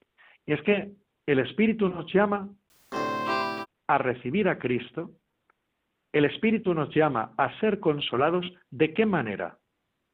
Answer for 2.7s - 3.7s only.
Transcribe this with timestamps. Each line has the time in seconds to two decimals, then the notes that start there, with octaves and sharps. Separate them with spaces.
2.92 D2 A2 C3 C5
3.27 E4 G4 B4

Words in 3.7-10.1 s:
a recibir a Cristo, el Espíritu nos llama a ser consolados, ¿de qué manera?